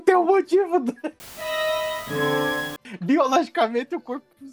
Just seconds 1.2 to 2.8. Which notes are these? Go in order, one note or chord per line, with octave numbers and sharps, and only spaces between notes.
D#5 E5 B5 A#6
D3 C4 G#6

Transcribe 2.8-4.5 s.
Biologicamente, o corpo